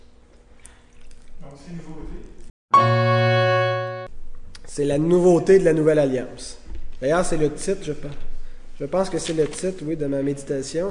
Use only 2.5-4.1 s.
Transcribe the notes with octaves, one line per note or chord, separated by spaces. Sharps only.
A#2 F#4 C#5 C#6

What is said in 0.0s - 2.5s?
C'est